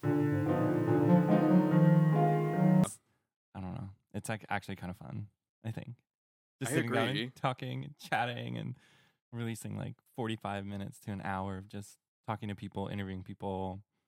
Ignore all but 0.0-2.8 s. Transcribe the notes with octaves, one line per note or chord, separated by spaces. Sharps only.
A#2 D3
G#2
F3 B3 D#4
A#2
A#2 D3
F3
F3 G#3 B3 D#4
F#3
D#3 F3
G#3 B3 F4
D#3 F#3